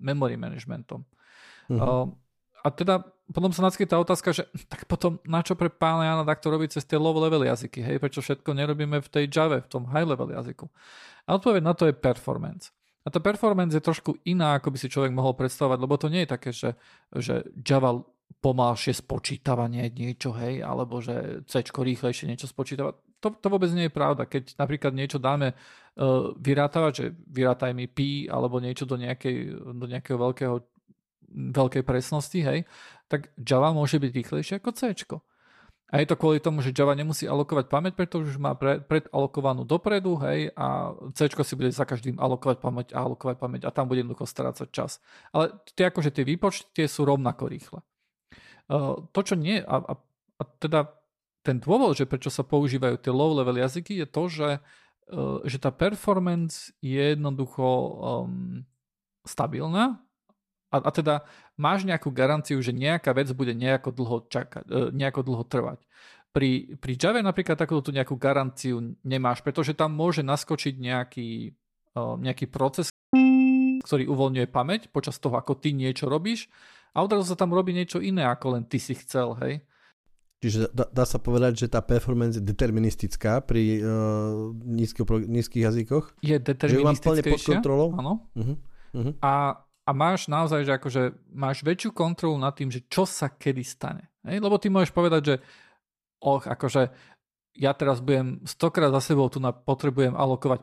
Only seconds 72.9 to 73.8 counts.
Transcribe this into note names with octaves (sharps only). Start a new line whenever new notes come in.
C4 E7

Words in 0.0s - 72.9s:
memory managementom. Uh-huh a teda potom sa nadskytá otázka, že tak potom na čo pre pána Jana takto robiť cez tie low level jazyky, hej, prečo všetko nerobíme v tej Java, v tom high level jazyku. A odpoveď na to je performance. A tá performance je trošku iná, ako by si človek mohol predstavovať, lebo to nie je také, že, že Java pomalšie spočítavanie niečo, hej, alebo že C rýchlejšie niečo spočítava. To, to vôbec nie je pravda. Keď napríklad niečo dáme uh, vyrátavať, že vyrátaj mi pi alebo niečo do, nejakej, do nejakého veľkého veľkej presnosti, hej, tak Java môže byť rýchlejšie ako C. A je to kvôli tomu, že Java nemusí alokovať pamäť, pretože už má pre, predalokovanú dopredu, hej, a C si bude za každým alokovať pamäť a alokovať pamäť a tam bude jednoducho strácať čas. Ale tie akože tie výpočty tie sú rovnako rýchle. Uh, to, čo nie, a, a, a teda ten dôvod, že prečo sa používajú tie low level jazyky, je to, že, uh, že tá performance je jednoducho um, stabilná, a, a teda máš nejakú garanciu, že nejaká vec bude nejako dlho, čakať, e, nejako dlho trvať. Pri, pri Java napríklad takúto nejakú garanciu nemáš, pretože tam môže naskočiť nejaký, e, nejaký proces,